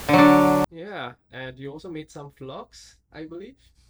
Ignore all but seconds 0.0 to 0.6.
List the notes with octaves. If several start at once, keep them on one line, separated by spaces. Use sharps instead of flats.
D3 F#3 D4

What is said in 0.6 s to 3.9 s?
Yeah, and you also made some vlogs, I believe.